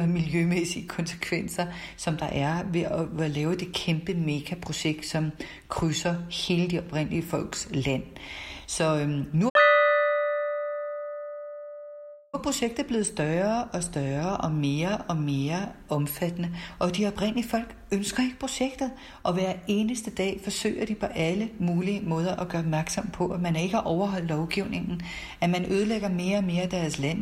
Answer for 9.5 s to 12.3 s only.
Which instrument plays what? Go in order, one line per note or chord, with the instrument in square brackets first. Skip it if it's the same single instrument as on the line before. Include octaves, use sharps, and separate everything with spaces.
[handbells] D5 D#6 F#6 B6